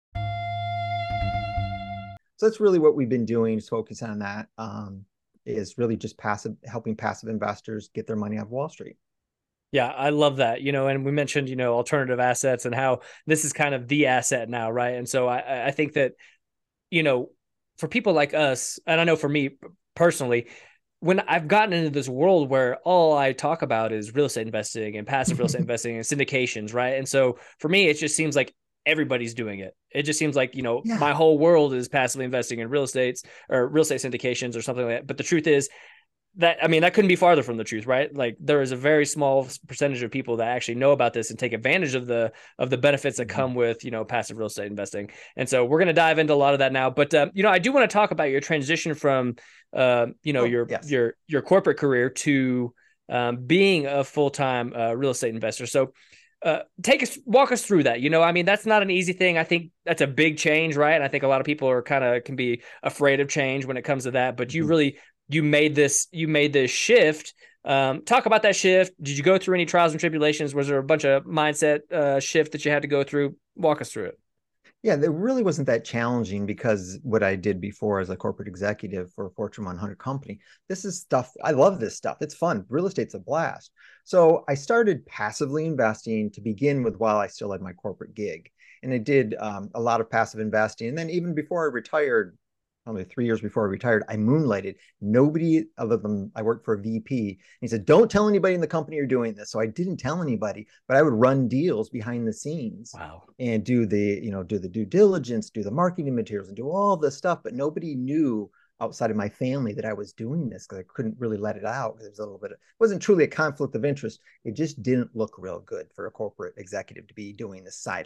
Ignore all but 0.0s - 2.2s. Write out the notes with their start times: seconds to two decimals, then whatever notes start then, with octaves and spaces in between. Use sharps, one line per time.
0.15 G#2 F5
1.10 G#2
1.21 G2
1.34 G#2
1.57 G2